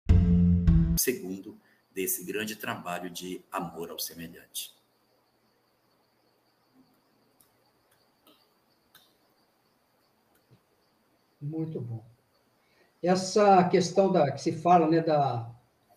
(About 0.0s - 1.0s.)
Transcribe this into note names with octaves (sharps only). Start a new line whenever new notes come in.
F2
E3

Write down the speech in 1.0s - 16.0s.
segundo desse grande trabalho de amor ao semelhante. Muito bom. Essa questão da que se fala né, da,